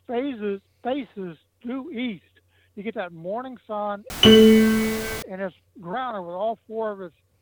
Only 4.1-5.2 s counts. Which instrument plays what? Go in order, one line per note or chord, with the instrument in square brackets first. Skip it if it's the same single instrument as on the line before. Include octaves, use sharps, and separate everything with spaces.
[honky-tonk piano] A3 F#7